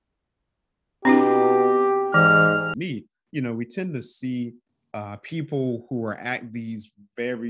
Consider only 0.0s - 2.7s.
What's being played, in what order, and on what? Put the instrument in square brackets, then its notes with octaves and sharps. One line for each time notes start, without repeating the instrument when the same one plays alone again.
[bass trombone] B2 [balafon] C4 D4 E4 [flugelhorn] G4
[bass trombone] G#2 [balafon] E3 [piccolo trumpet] F6